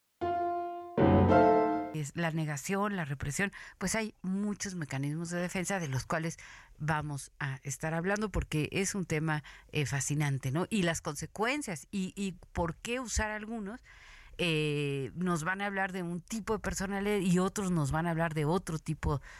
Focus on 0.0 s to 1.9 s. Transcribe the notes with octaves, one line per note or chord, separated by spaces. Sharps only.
F4
F#1 C2 D3 F#3
A3 D#4 A4 C5 E5 F5